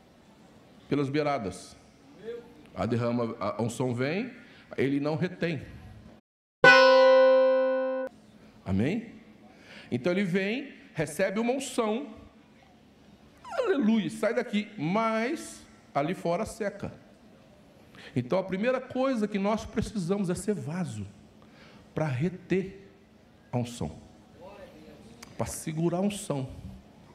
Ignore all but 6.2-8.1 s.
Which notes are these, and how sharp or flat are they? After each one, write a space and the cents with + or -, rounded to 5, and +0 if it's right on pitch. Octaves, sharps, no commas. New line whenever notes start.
C4 +0 B4 +5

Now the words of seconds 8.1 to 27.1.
Amém? Então ele vem, recebe uma unção aleluia, sai daqui, mas ali fora seca. Então a primeira coisa que nós precisamos é ser vaso para reter a unção, para segurar a unção,